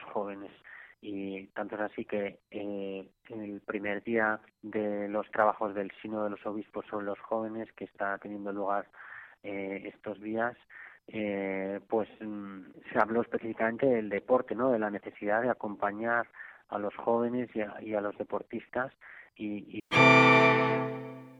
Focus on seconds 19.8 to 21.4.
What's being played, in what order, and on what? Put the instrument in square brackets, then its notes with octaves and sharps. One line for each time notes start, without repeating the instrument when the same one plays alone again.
[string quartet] C3 E3 A3 D6